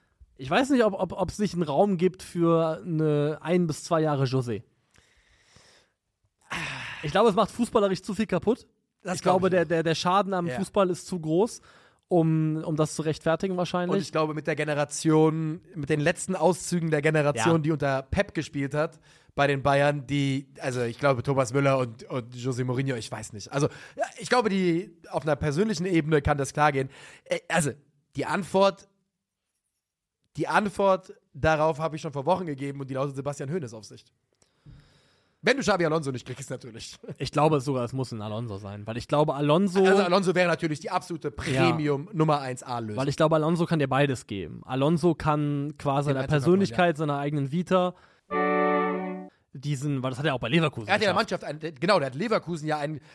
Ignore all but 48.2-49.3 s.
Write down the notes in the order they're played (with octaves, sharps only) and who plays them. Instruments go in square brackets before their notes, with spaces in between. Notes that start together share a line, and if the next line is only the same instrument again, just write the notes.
[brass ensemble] F#3 [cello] D4 F#4 [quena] A4 [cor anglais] D5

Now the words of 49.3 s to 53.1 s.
diesen, weil das hat er auch bei Leverkusen Er hat ja der. Mannschaft, einen, genau, der hat Leverkusen ja einen